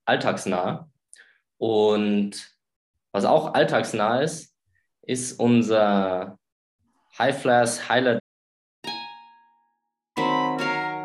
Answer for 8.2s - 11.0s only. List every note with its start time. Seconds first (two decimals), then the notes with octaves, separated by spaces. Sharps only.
8.84 G#5 A#5
10.17 D#3 F#3 C4 B5
10.59 F#3 A#4 C#5 F5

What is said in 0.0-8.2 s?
alltagsnah. Und was auch alltagsnah ist, ist unser High Flyers Highlight